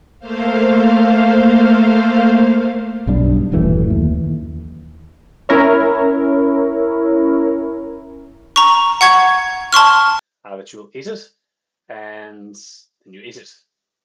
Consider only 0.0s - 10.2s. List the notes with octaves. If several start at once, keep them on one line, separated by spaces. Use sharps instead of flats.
A3 A#3 C5 F5
B1 G2 D4
D#1 F#2 E3 A3
D#2
C#4 E4 A#4 C#5
A#5 C#6
F#5 C#6 G#6
A5 C6 C#6 F6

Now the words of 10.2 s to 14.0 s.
uh, that you will eat it, and then you eat it.